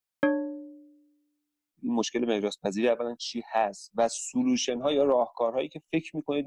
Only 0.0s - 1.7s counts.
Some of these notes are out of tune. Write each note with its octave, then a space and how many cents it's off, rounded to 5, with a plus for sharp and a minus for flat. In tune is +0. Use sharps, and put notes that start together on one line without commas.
D4 +15 C#5 +0